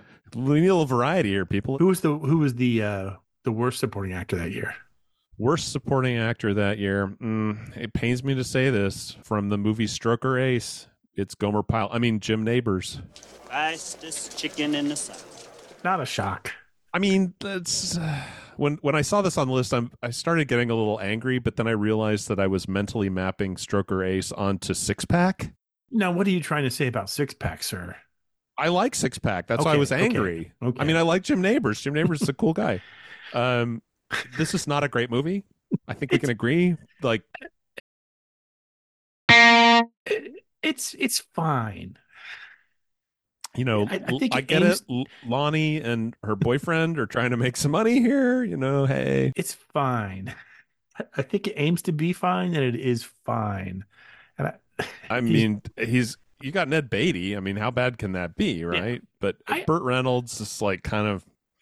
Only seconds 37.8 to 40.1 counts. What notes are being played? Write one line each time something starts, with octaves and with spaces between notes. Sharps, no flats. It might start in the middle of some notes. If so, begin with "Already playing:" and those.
A#3